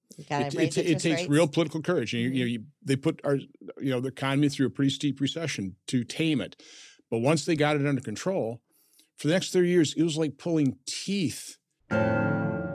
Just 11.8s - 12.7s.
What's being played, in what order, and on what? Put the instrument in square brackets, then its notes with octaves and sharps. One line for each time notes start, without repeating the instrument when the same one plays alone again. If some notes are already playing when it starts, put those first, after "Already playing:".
[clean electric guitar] F2 [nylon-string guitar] A2 C5 A5 [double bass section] D3 D#3 [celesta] C#5 F6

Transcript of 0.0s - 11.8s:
It, it, it, takes real political courage. Mm-hmm. You, you, they put our, you know, the economy through a pretty steep recession to tame it. But once they got it under control, for the next 30 years, it was like pulling teeth